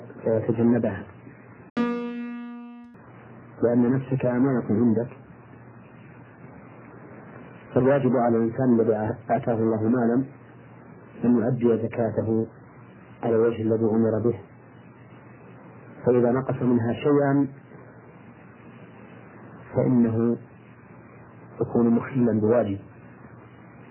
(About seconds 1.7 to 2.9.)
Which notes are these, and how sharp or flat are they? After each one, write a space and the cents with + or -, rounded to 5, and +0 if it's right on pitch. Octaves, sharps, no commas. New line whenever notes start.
A#3 +45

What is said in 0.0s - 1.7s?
فيتجنبها.